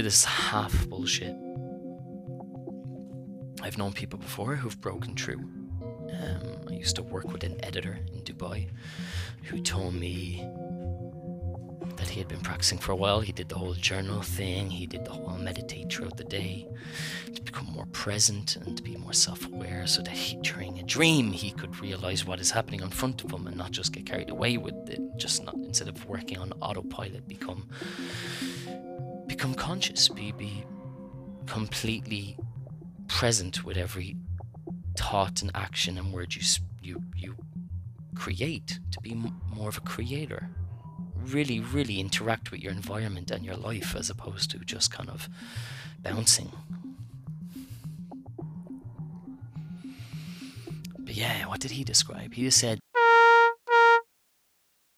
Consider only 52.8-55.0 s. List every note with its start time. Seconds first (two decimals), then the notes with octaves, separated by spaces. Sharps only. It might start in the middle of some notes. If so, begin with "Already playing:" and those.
52.97 A#4
53.70 A#4